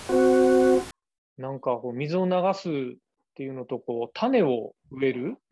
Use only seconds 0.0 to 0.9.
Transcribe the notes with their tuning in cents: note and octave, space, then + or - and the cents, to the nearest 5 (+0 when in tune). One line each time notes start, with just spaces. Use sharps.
C4 -15 F#4 +0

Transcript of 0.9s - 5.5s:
なんかこう水を流すっていうのと、こう、種を植える？